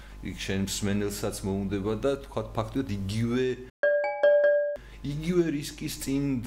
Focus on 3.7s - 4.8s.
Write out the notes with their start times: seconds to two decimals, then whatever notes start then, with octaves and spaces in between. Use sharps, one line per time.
3.83 D5
4.04 G#5
4.23 D5
4.44 D5